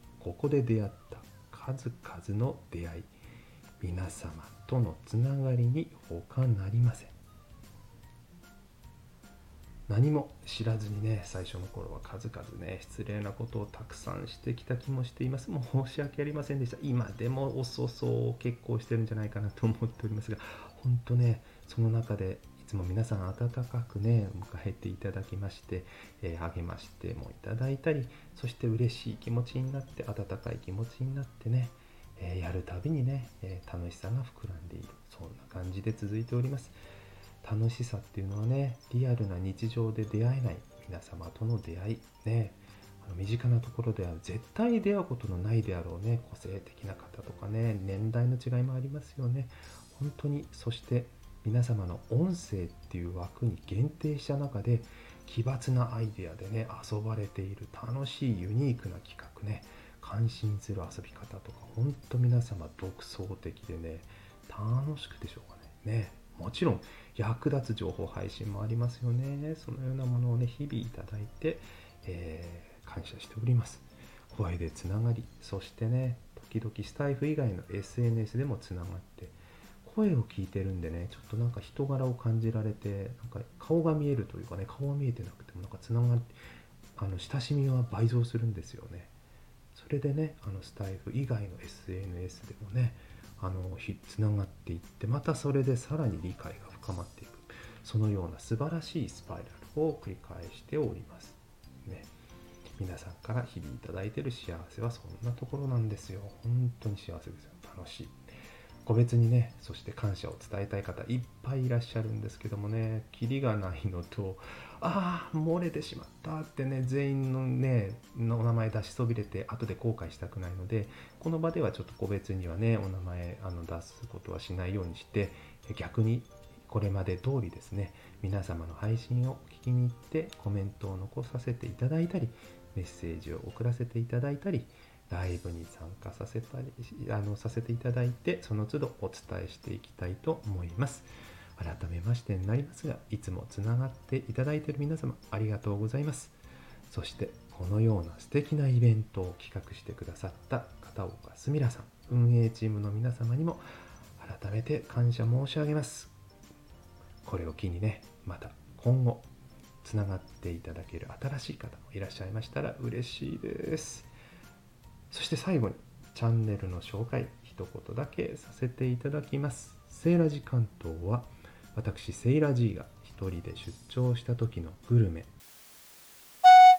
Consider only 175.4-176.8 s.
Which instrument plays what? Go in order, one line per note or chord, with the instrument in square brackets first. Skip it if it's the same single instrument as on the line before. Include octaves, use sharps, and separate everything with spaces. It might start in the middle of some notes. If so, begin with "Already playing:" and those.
[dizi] F#5